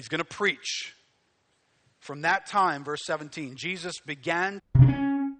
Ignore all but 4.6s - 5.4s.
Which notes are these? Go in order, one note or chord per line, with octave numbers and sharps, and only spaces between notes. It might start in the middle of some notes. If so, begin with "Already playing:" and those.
C3
D4
C#4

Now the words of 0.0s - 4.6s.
he's going to preach. From that time, verse 17, Jesus began